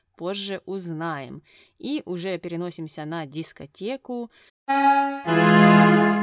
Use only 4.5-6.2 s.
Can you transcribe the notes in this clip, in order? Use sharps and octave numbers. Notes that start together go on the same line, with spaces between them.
C#4
E3 G#3 F4 G#4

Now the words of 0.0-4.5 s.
позже узнаем. И уже переносимся на дискотеку,